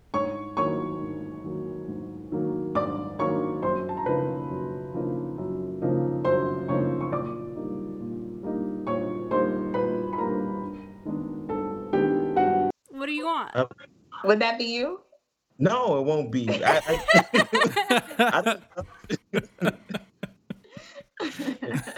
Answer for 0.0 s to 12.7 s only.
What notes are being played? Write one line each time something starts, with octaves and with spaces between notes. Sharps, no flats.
G#2 C#5 C#6
D#3 F#3 A#3 C#5 C#6
G#2
D#3 F#3 A#3
G#2
D#3 F#3 A#3
G#2 D5 D6
D#3 F#3 A#3 C#5 C#6
F#2 C5 C6
A5
A#5
C#3 F3 A#3 D#4 B4 B5
F#2
C#3 F3 A#3 D#4
F#2
C#3 F3 A#3 D#4
F#2 C5 C6
C#3 F3 A#3 D#4 C#5 C#6
C#6
A#2 D5 D6
G3 A#3 D#4
A#2
G3 A#3 D#4
A#2 C#5 C#6
G3 A#3 D#4 C5 C6
A#2 B4 B5
B5
G3 A#3 D#4 A#4 A#5
G2
D#3 G#3 B3 D4
G2 A4 A5
D#3 G#3 B3 D4 G4 G5
G2 F#4 F#5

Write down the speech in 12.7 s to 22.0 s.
what do you want? Uh, Would that be you? No, it won't be. I, I, I,